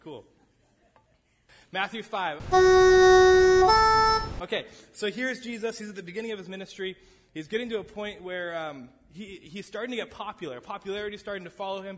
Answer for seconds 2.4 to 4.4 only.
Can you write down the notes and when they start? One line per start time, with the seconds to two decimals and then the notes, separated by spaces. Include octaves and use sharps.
2.52 F#4
3.68 A4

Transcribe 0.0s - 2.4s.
Cool. Matthew 5.